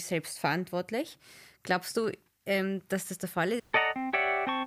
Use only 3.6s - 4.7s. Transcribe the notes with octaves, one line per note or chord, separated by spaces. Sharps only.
A4 D5 D#5 F#5 A#5
C4
G4 C#5 D5 E5 F#5
C4 C5 A5 C#6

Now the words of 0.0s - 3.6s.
selbst verantwortlich. Glaubst du, ähm, dass das der Fall ist?